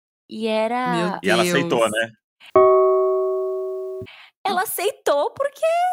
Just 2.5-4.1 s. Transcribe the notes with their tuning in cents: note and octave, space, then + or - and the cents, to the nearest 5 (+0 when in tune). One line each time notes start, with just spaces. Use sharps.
F#4 +40 D#5 +25 C#6 +0